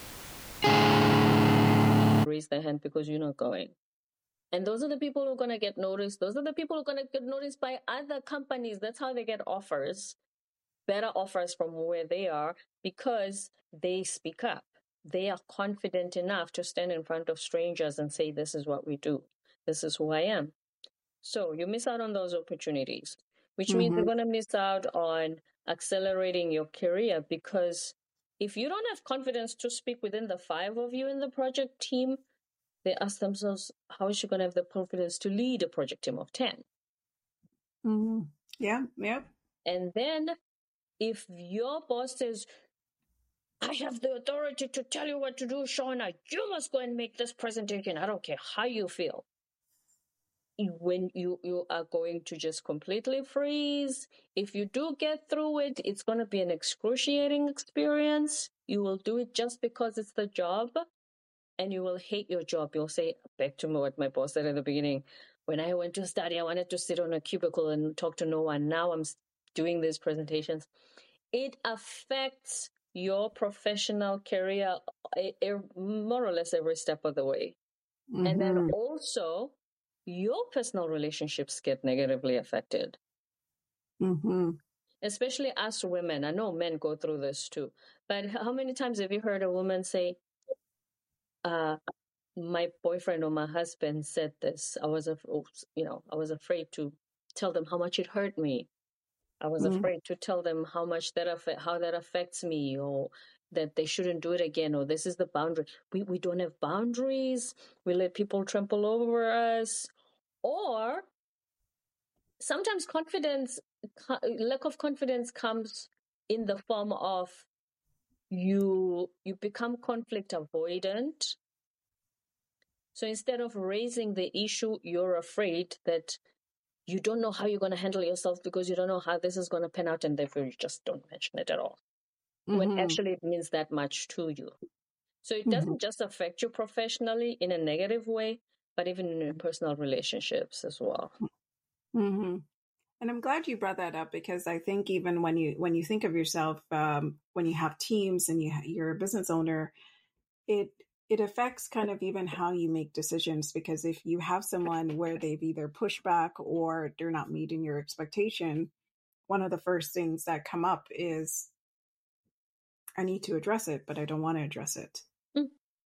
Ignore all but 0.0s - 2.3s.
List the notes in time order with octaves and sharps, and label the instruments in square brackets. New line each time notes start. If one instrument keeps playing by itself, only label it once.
[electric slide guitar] A2 D3 G#4